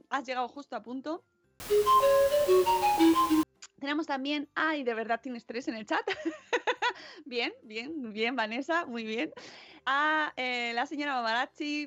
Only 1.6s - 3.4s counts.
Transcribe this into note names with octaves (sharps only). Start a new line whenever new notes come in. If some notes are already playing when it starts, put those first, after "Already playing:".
G#4
C6
C#5
D5
F#4
A#5
G#5
E4
C6
D#4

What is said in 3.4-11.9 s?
Tenemos también, ay, de verdad tienes tres en el chat. bien, bien, bien, Vanessa, muy bien. A eh, la señora Mamarachi,